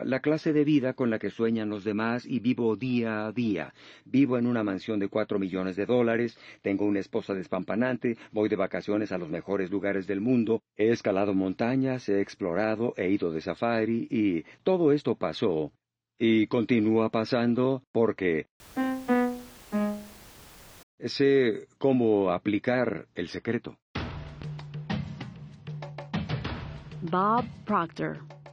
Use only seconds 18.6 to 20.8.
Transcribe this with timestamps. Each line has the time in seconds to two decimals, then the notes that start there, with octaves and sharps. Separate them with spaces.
18.77 C4
19.08 B3
19.73 G#3